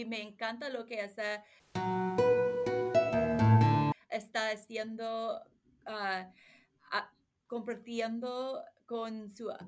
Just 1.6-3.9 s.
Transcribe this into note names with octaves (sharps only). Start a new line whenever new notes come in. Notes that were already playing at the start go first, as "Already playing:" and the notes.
F#3
B4
F#4
E5
D#2
A2
D3